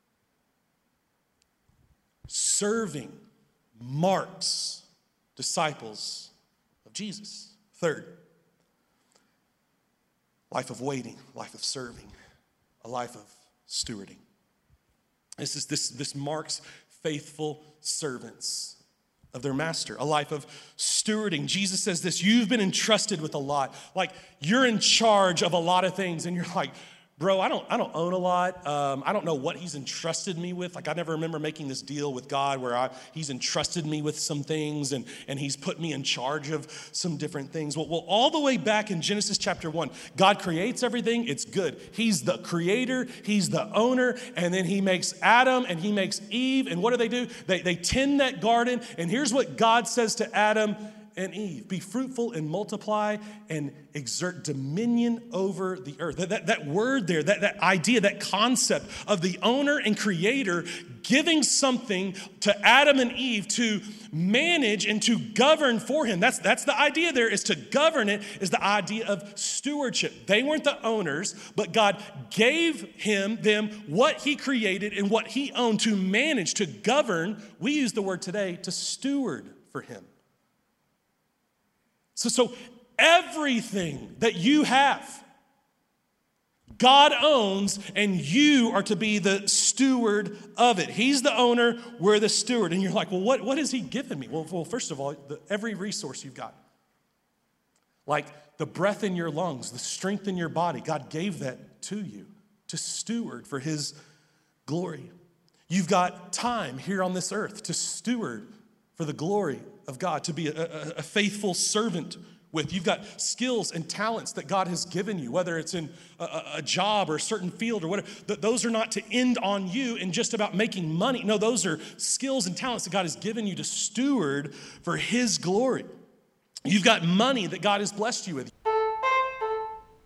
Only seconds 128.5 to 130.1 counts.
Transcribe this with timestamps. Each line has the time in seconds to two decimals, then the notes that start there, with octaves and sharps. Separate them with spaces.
128.66 A4
129.03 C5
129.41 A4